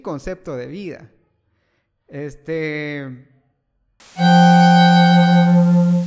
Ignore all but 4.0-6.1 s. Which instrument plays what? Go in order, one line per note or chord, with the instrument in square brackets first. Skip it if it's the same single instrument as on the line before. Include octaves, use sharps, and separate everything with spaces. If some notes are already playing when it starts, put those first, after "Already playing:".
[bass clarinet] F3 [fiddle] F#5 G5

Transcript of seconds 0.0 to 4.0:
concepto de vida. Este